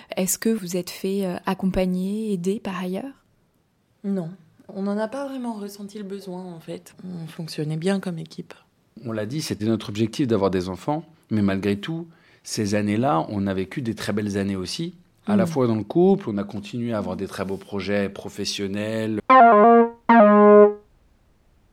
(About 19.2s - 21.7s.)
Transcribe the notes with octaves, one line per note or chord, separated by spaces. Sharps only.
C4
A#3
G#3
A#3
A#3
G#3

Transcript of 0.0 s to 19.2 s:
Est-ce que vous êtes fait accompagner, aider par ailleurs? Non. On n'en a pas vraiment ressenti le besoin, en fait. On fonctionnait bien comme équipe. On l'a dit, c'était notre objectif d'avoir des enfants, mais malgré tout, ces années-là, on a vécu des très belles années aussi. À mmh. la fois dans le couple, on a continué à avoir des très beaux projets professionnels,